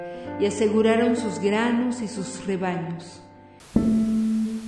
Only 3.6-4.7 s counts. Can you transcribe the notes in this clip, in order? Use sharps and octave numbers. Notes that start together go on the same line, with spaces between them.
A3